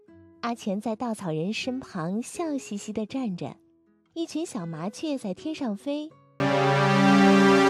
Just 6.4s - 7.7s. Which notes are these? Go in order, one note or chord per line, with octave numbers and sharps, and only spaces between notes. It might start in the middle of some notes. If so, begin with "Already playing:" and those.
Already playing: C#3 G3
G4
C#3 G3